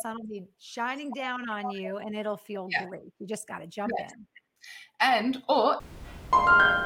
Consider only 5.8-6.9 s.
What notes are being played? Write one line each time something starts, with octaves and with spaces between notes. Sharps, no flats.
C6
F6
G6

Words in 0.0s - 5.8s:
sun will be shining down on you and it'll feel yeah. great. You just got to jump in. And, or